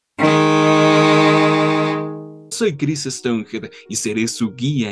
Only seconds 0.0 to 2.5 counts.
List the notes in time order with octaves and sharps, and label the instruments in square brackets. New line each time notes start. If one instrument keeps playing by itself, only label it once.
[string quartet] D#3 G#3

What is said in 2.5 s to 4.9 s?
soy Chris Stonehead y seré su guía